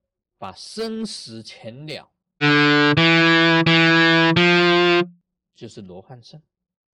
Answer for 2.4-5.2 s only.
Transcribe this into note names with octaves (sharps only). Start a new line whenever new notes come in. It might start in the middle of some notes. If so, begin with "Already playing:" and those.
Already playing: D3
E3
E3
F3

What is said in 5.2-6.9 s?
就是罗汉生。